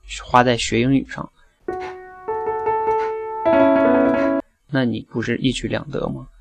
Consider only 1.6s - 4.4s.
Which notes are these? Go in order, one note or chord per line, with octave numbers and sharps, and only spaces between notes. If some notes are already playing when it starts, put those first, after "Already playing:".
F#4
A4
A4
A4
A4
E4
C#4
E4
C#4
B3
C#4
E4
C#4
E4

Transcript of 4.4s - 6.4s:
那你不是一举两得吗？